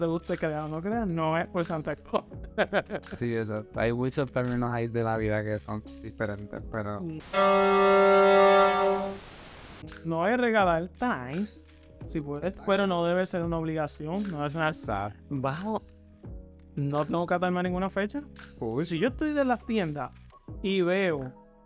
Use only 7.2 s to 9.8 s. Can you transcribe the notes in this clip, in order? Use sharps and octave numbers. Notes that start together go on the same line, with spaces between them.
F#3 G3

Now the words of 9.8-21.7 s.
No es regalar times, si puedes, pero no debe ser una obligación. No es una. Bajo. No tengo que atarme a ninguna fecha. Uy, Si yo estoy de las tiendas y veo